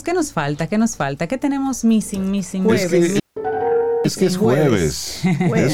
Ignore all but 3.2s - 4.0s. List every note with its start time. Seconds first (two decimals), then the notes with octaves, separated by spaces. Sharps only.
3.36 A4
3.44 F#5
3.52 G5
3.60 A#4